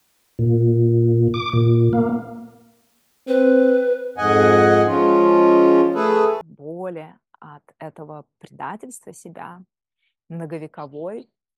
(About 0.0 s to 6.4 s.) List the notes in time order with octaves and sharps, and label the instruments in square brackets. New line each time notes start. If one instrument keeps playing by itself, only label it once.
[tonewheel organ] A#2
D6
A#2
A#3
[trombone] C4 [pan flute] B4
[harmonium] F2 G#2 D#5 F#5 G#5
F3 G#3 C#4 F4
A3 G#4 A4 B4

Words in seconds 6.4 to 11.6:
боли от этого предательства себя, многовековой,